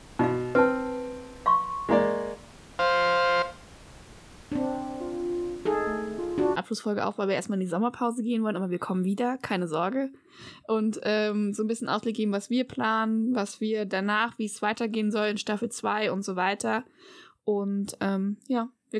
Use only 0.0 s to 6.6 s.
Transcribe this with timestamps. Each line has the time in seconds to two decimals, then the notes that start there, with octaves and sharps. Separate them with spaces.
0.19 B2 D#4 F5
0.55 C4 B4 A5
1.46 F5 C6 C#6
1.89 G#3 A#3 D5
2.79 C5 F5
4.52 C4 D4
5.00 F4
5.65 D#4 G#4 A4
5.86 A3
6.18 F4
6.38 D4 F#4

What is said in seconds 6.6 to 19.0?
Abschlussfolge auf, weil wir erstmal in die Sommerpause gehen wollen, aber wir kommen wieder, keine Sorge. Und ähm, so ein bisschen Ausblick geben, was wir planen, was wir danach, wie es weitergehen soll in Staffel 2 und so weiter. Und ähm, ja, wir